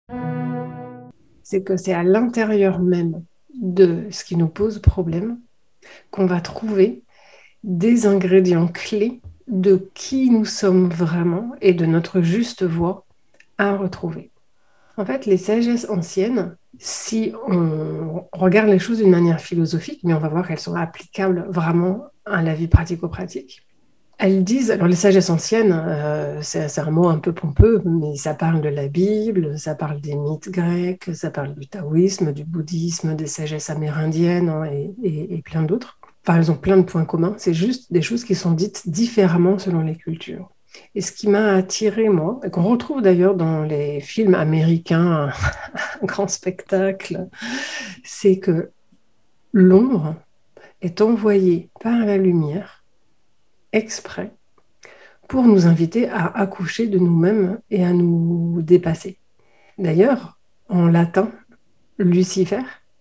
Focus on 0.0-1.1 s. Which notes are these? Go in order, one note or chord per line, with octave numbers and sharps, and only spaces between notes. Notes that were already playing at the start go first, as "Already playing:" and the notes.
B2 D#3 B3